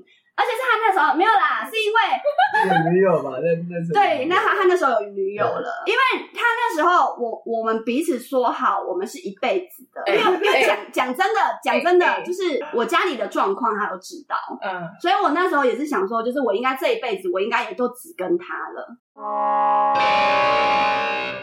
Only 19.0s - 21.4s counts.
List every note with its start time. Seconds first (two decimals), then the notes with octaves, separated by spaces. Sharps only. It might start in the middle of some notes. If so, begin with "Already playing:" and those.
19.19 G#3 C#4 B5
19.96 C5 D5